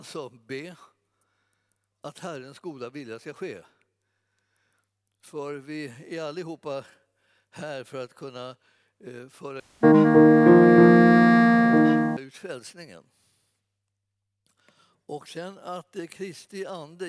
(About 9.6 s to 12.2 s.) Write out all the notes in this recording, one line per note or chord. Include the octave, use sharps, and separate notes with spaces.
D#3 A#3
G#3
A#3
D#3
F3
F3
D#3